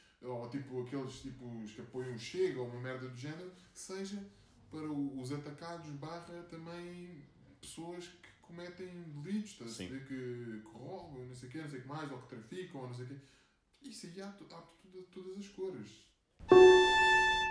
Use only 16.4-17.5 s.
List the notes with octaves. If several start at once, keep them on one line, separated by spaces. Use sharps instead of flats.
F#4 A5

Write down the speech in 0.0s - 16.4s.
ou tipo aqueles tipo, os que apoiam o Chega ou uma merda do género, seja para os atacados barra também pessoas que cometem delitos, estás a Sim. perceber que, que roubam, não sei o quê, não sei o que mais, ou que traficam, ou não sei o quê. Isso aí há, há de todas as cores.